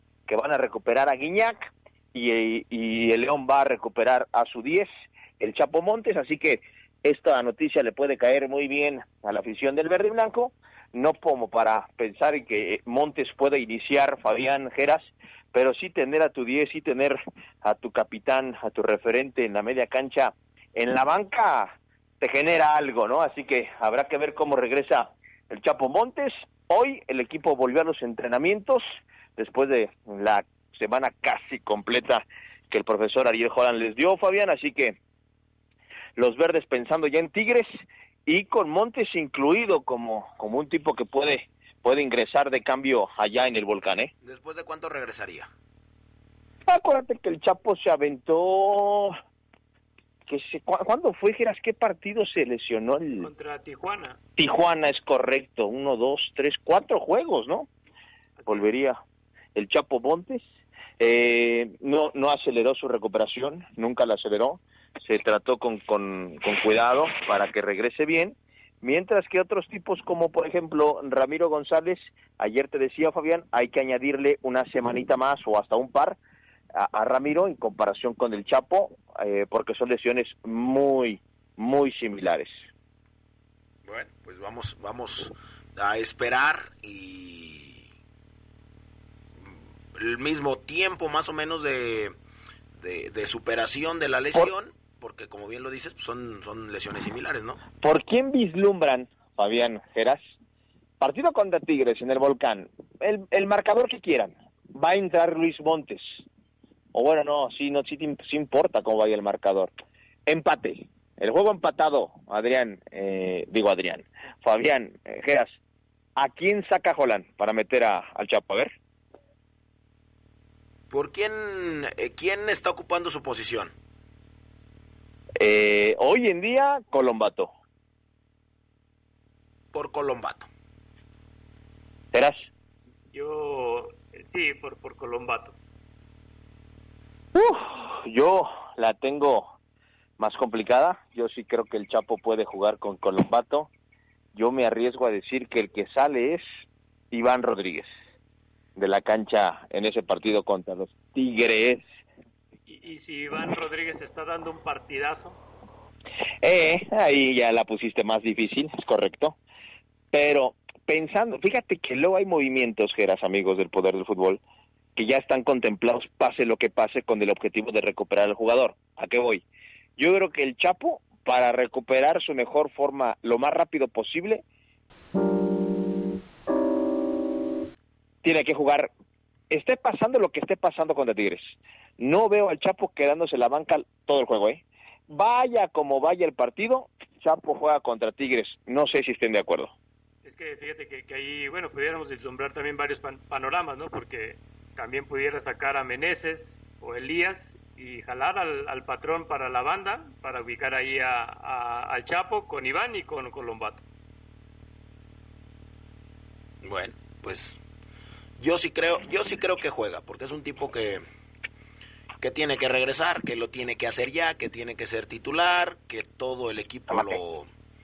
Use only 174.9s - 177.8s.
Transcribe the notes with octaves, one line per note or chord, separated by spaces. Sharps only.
F#3 G3 D4 F4 G4 A#4
C4 D#4 E4 G4 C#5 D5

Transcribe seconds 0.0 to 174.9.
que van a recuperar a Guiñac, y, y el León va a recuperar a su 10, el Chapo Montes, así que esta noticia le puede caer muy bien a la afición del verde y blanco, no como para pensar en que Montes pueda iniciar Fabián Geras, pero sí tener a tu 10, sí tener a tu capitán, a tu referente en la media cancha, en la banca, te genera algo, ¿no? Así que habrá que ver cómo regresa el Chapo Montes. Hoy el equipo volvió a los entrenamientos después de la semana casi completa que el profesor Ariel Holland les dio, Fabián, así que los verdes pensando ya en Tigres y con Montes incluido como, como un tipo que puede, puede ingresar de cambio allá en el volcán, ¿eh? ¿Después de cuánto regresaría? Acuérdate que el Chapo se aventó que se, ¿Cuándo fue, Geras? ¿Qué partido se lesionó? El... Contra Tijuana. Tijuana es correcto. Uno, dos, tres, cuatro juegos, ¿no? Volvería el Chapo Montes. Eh, no, no aceleró su recuperación, nunca la aceleró. Se trató con, con, con cuidado para que regrese bien. Mientras que otros tipos como por ejemplo Ramiro González, ayer te decía Fabián, hay que añadirle una semanita más o hasta un par a, Ramiro en comparación con el Chapo, eh, porque son lesiones muy, muy similares. Bueno, pues vamos, vamos a esperar y el mismo tiempo más o menos de, de, superación de la lesión, porque como bien lo dices, pues son, son lesiones similares, ¿no? ¿Por quién vislumbran, Fabián Geras? Partido contra Tigres en el Volcán, el, el marcador que quieran, va a entrar Luis Montes, o bueno, no, sí, no, sí, sí importa cómo vaya el marcador. Empate. El juego empatado, Adrián, eh, digo Adrián, Fabián, eh, Geras, ¿a quién saca Holland para meter a, al Chapo? A ver. ¿Por quién, eh, quién está ocupando su posición? Eh, hoy en día, Colombato. Por Colombato. ¿Serás? Yo, sí, por, por Colombato yo la tengo más complicada. Yo sí creo que el Chapo puede jugar con Colombato. Yo me arriesgo a decir que el que sale es Iván Rodríguez de la cancha en ese partido contra los Tigres. ¿Y, si Iván Rodríguez está dando un partidazo? Eh, ahí ya la pusiste más difícil, es correcto. Pero pensando, fíjate que luego hay movimientos, Geras, amigos del poder del fútbol, que ya están contemplados pase lo que pase con el objetivo de recuperar al jugador. ¿A qué voy? Yo creo que el Chapo, para recuperar su mejor forma lo más rápido posible,